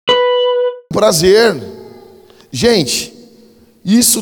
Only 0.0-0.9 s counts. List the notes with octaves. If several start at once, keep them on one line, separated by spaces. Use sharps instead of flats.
B4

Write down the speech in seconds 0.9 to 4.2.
prazer. Gente, isso